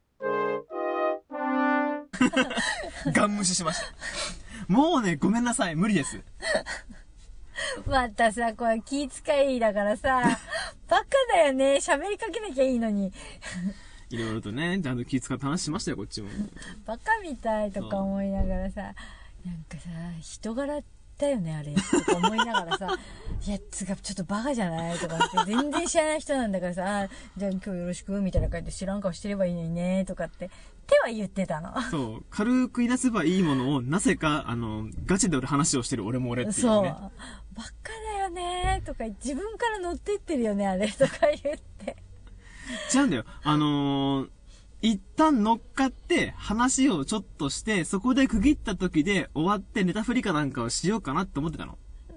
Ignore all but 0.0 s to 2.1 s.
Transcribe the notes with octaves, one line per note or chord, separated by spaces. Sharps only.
D3 G#3 G#4 A#4 C5
D#4 F4 G4 B4 D#5
C4 D4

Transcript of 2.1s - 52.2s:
ガン無視しました。もうね、ごめんなさい、無理です。またさ、これ気遣いだからさ、バカだよね。喋りかけなきゃいいのに。いろいろとね、ちゃんと気遣って話しましたよ、こっちも。バカみたいとか思いながらさ、なんかさ、人柄だよね、あれ。とか思いながらさ、いや、つか、ちょっとバカじゃない？とかって、全然知らない人なんだからさ、あじゃあ今日よろしく、みたいな感じで知らん顔してればいいのにね、とかって、手は言ってたの。そう、軽く言い出せばいいものを、なぜか、あの、ガチで俺話をしてる俺も俺っていうそう。ね。バカだよね、とか、自分から乗ってってるよね、あれ、とか言って。違うんだよ。あのー、一旦乗っかって話をちょっとして、そこで区切った時で終わってネタフリかなんかをしようかなって思ってたの。